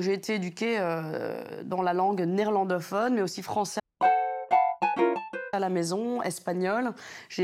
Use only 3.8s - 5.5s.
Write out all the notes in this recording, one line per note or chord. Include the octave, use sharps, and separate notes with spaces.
A4 C5 F#5 B5
F5 F#5 A5 B5
B4 G#5 A5
C#4 E4 F4 A#4
A5
B4 C5